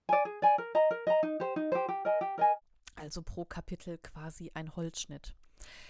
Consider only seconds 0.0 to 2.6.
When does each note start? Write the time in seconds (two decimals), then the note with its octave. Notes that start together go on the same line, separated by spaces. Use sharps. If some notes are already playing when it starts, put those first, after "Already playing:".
0.09 D5 G#5
0.25 G#4
0.42 D5 G#5
0.58 A#4
0.75 D#5 A#5
0.91 A#4
1.07 D#5 A#5
1.23 D#4
1.40 G4 C5
1.56 D#4
1.72 G4 C5
1.89 G4
2.05 A#4 D#5 G#5
2.21 G4
2.38 A#4 D#5 G#5